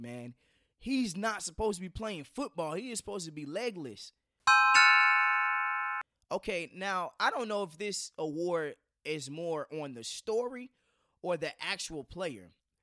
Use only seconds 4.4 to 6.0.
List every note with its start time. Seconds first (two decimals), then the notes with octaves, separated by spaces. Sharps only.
4.47 G#5 C6 E6 G6 D#7
4.74 F6 F#6 A6 C#7 E7 F7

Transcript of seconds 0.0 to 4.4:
man. He's not supposed to be playing football, he is supposed to be legless.